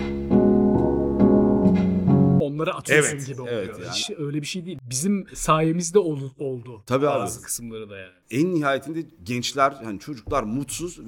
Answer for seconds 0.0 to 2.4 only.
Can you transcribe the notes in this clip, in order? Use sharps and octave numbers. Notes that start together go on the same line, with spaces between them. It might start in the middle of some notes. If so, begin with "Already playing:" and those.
Already playing: C#2
B2 G#3 C#4 F#4
C#2
B2 G#3 C#4 F#4
F#2
C#3 F#3 C#4